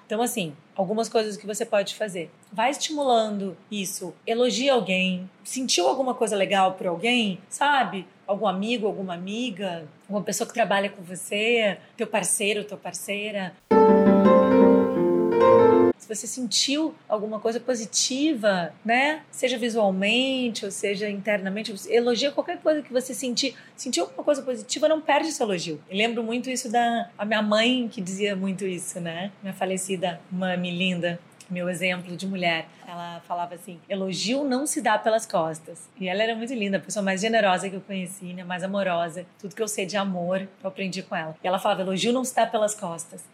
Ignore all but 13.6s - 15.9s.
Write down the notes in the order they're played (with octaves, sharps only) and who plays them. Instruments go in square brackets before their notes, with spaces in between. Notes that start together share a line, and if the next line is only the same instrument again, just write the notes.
[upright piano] G3 A4
G3
G3
G3 C5
C4
A#4
G3
C4
F3
A3
A3 A#4
C5
A#4
A#2
A4
C4 F4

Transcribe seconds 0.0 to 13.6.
Então, assim, algumas coisas que você pode fazer. Vai estimulando isso. Elogia alguém. Sentiu alguma coisa legal por alguém? Sabe? Algum amigo, alguma amiga, alguma pessoa que trabalha com você, teu parceiro, tua parceira.